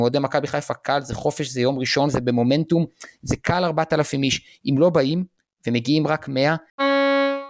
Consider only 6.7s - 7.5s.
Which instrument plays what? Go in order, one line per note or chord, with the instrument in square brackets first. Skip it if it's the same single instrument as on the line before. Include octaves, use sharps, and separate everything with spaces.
[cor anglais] C#4